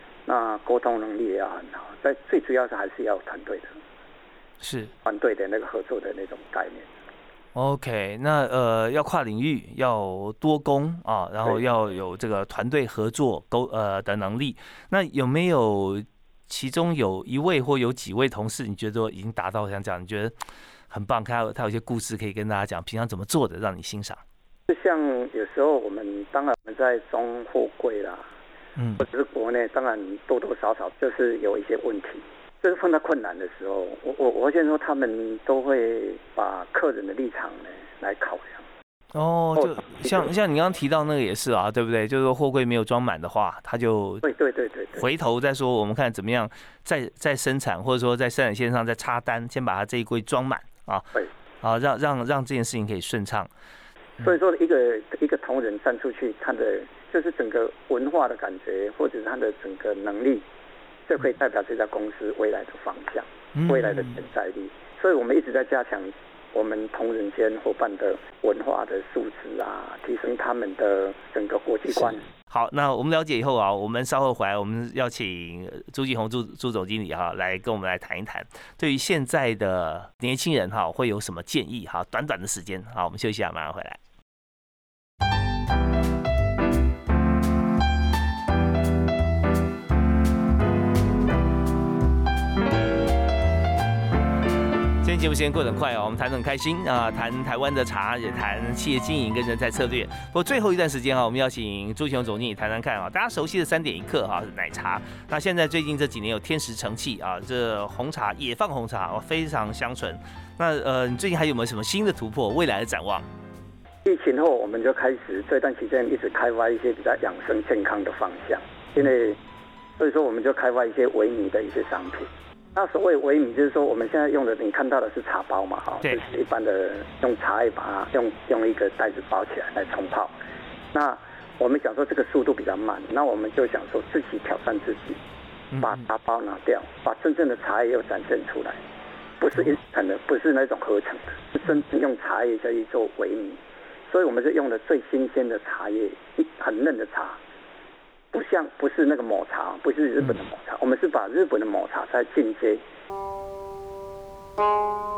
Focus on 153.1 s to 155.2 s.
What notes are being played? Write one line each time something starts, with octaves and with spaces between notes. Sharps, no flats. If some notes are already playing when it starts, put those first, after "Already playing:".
Already playing: G3
G#3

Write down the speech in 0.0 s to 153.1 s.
那沟通能力也要很好，在最主要是还是要团队的，是团队的那个合作的那种概念。OK，那呃要跨领域，要多工啊，然后要有这个团队合作沟呃的能力。那有没有其中有一位或有几位同事，你觉得已经达到像这样？你觉得很棒？他他有些故事可以跟大家讲，平常怎么做的，让你欣赏。就像有时候我们当然我们在装货柜啦。嗯，或者是国内，当然多多少少就是有一些问题。就是碰到困难的时候，我我我先说，他们都会把客人的立场呢来考量。哦，就像像你刚刚提到那个也是啊，对不对？就是说货柜没有装满的话，他就对对对对，回头再说，我们看怎么样再再生产，或者说在生产线上再插单，先把它这一柜装满啊。对，啊，让让让这件事情可以顺畅。所以说，一个一个同仁站出去，他的就是整个文化的感觉，或者是他的整个能力，就可以代表这家公司未来的方向，未来的潜在力。所以我们一直在加强我们同仁间伙伴的文化的素质啊，提升他们的整个国际观。好，那我们了解以后啊，我们稍后回来，我们要请朱继红朱朱总经理哈来跟我们来谈一谈，对于现在的年轻人哈会有什么建议哈？短短的时间，好，我们休息一下，马上回来。节目时间过得很快哦，我们谈得很开心啊，谈台湾的茶，也谈企业经营跟人才策略。不过最后一段时间啊，我们邀请朱雄总经理谈谈看啊，大家熟悉的三点一刻哈，奶茶。那现在最近这几年有天时成器啊，这红茶也放红茶哦，非常香醇。那呃，你最近还有没有什么新的突破？未来的展望？疫情后，我们就开始这段期间一直开发一些比较养生健康的方向，因为所以说我们就开发一些维尼的一些商品。那所谓微米，就是说我们现在用的，你看到的是茶包嘛，哈，就是一般的用茶叶把它用用一个袋子包起来来冲泡。那我们想说这个速度比较慢，那我们就想说自己挑战自己，把茶包拿掉，把真正的茶叶又展现出来，不是一成的，不是那种合成的，是真正用茶叶再去做微米。所以我们是用的最新鲜的茶叶，一很嫩的茶。不像不是那个抹茶，不是日本的抹茶，我们是把日本的抹茶在进阶。